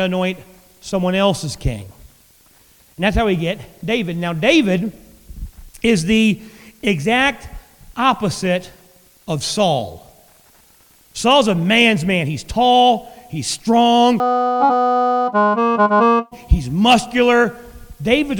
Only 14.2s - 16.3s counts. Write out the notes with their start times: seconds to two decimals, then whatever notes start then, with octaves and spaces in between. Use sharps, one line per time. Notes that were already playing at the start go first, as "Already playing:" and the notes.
Already playing: B3
14.61 C#4
14.69 B3
15.34 G#3
15.56 A#3
15.78 G#3
15.90 G#3
15.99 A#3